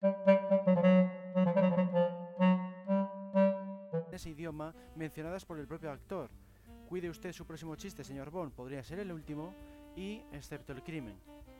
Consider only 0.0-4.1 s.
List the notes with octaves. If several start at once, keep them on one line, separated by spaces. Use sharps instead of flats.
G3
G3
G3
F#3
F3
F#3
F#3
F3
G3
F#3
F3
F#3
F3
F#3
G3
G3
E3